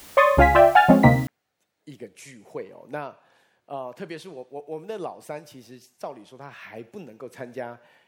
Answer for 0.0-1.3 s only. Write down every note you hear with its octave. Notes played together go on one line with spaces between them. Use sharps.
C#5 D5 C6 C#6 D#6 A6
C#2 C#3 F4 F5 G#5 B6
F4 D5 E5 G5
F#5 G#5 F6 A6
F3 G#3 C4 C#4
D2 C3 A#3 C4 D#4 B6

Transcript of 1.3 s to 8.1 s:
一个聚会哦。那呃，特别是我我我们的老三，其实照理说他还不能够参加。